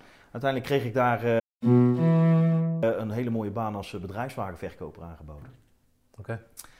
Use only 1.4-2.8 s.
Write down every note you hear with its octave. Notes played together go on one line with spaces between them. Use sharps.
B2
E3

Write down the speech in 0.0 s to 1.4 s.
Uiteindelijk kreeg ik daar